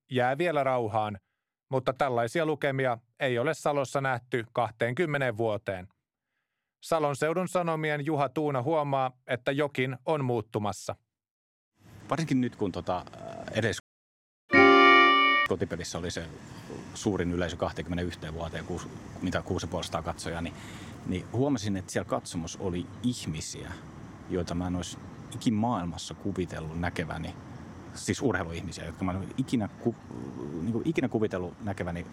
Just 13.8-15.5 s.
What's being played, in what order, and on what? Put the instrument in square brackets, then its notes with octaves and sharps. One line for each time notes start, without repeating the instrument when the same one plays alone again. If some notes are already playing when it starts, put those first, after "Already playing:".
[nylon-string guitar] C#4 G4 [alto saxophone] F4 [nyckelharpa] D5 [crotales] A#6 C#7 D7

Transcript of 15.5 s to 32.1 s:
kotipelissä oli se suurin yleisö 21 vuoteen, kuusi, mitä 6,5 katsojaa, niin, niin huomasin, että siellä katsomus oli ihmisiä, joita mä en olisi ikin maailmassa kuvitellut näkeväni, siis urheiluihmisiä, jotka mä en ikinä, ku, niin kuin ikinä kuvitellut näkeväni